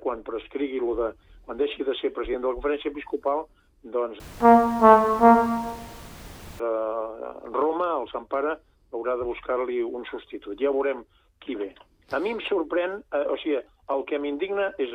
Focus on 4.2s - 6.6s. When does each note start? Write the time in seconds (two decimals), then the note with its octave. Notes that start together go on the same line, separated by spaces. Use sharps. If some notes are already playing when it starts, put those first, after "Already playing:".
4.43 A#3
4.82 A3
5.21 A#3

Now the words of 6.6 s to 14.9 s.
eh, Roma, el Sant Pare, haurà de buscar-li un substitut. Ja veurem qui ve. A mi em sorprèn, eh, o sigui, el que m'indigna és